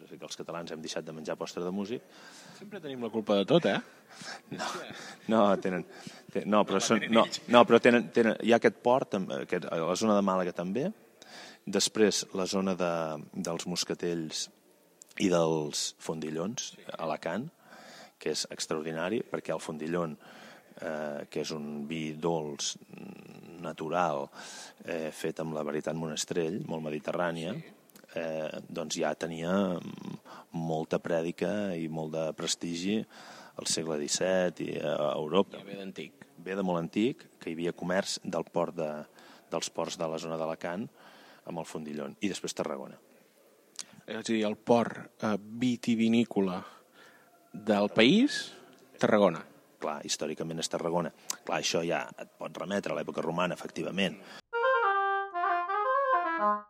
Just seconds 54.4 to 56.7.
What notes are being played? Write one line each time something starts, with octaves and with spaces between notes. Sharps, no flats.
A#4
C5
A#4
G4
G4
F4
G4
F4
G4
G#4
C5
C#5
C5
F4
E4
G#3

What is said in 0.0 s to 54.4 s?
És a dir, que els catalans hem deixat de menjar postre de músic. Sempre tenim la culpa de tot, eh? No, no tenen... tenen no, però, són, no, no, però tenen, tenen, hi ha aquest port, aquest, a la zona de Màlaga també, després la zona de, dels moscatells i dels fondillons, Alacant, que és extraordinari, perquè el fondillon, eh, que és un vi dolç, natural, eh, fet amb la veritat monestrell, molt mediterrània, eh, doncs ja tenia molta prèdica i molt de prestigi al segle XVII i a Europa. Ja ve d'antic. Ve de molt antic, que hi havia comerç del port de, dels ports de la zona d'Alacant amb el fondillon, i després Tarragona és a dir, el port eh, vitivinícola del país, Tarragona. Clar, històricament és Tarragona. Clar, això ja et pot remetre a l'època romana, efectivament,